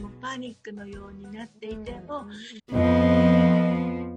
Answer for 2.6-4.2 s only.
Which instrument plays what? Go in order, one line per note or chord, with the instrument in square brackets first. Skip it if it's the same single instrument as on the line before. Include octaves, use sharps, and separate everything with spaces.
[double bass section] F2 [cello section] F3 [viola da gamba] B3 [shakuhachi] D#5